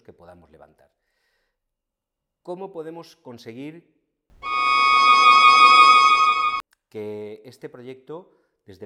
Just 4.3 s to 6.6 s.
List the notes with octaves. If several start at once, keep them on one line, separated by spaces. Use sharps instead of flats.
C#6 D#6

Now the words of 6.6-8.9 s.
que este proyecto, desde